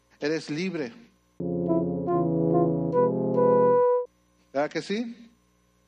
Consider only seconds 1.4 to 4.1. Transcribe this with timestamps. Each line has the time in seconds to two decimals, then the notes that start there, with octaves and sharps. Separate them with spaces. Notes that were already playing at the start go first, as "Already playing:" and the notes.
Already playing: F2 C#3 F3
1.66 E4
2.08 E2 C#3 E3 F4
2.50 F4
2.93 C3 F3 G#3 B4
3.35 B4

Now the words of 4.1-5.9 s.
¿Verdad que sí?